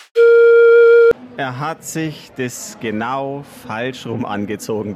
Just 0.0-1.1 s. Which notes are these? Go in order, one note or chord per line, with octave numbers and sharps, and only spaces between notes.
A#4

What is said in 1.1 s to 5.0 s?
Er hat sich das genau falsch rum angezogen.